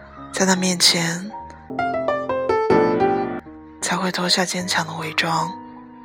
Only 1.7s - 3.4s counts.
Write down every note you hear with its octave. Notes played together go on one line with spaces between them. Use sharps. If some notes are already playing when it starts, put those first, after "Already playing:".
Already playing: F1 F2 C3
F5
E5
D5
C5
A4
B1 A2 F3 B3 D4 A4
G4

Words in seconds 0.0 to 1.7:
在他面前